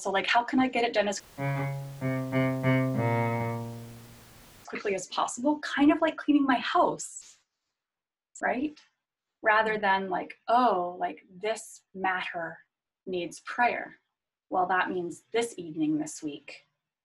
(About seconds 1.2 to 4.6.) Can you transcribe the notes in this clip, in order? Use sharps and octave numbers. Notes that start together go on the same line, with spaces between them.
C#3
C3
C3
C3
A#2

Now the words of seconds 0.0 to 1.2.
so like how can I get it done as